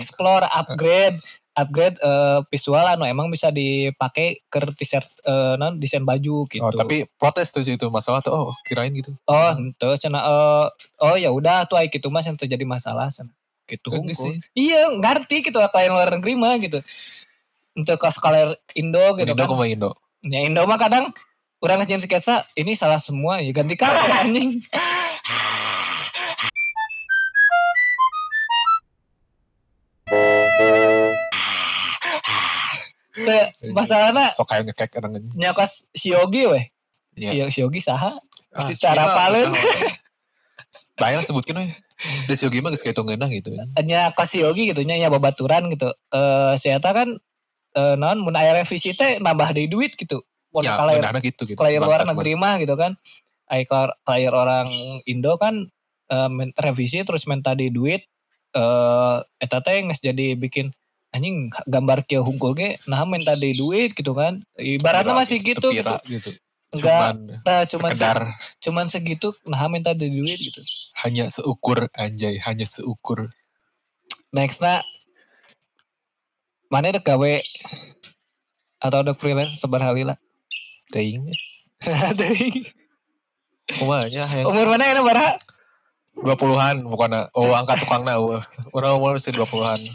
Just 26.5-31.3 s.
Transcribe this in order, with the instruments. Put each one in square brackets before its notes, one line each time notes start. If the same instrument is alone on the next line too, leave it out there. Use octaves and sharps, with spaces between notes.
[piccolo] D7
A5
E7
G6
G#6
F5
B6
C6
D#6
A6
A#5
E6
[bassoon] G#2 [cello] E5
[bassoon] A2